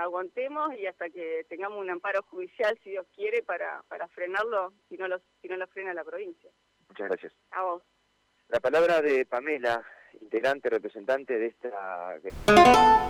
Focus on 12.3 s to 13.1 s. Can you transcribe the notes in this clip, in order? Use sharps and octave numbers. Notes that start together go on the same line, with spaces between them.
G#3
F4
B3
A4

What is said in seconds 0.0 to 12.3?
aguantemos y hasta que tengamos un amparo judicial, si Dios quiere, para, para frenarlo, si no, lo, si no lo frena la provincia. Muchas gracias. A vos. La palabra de Pamela, integrante, representante de esta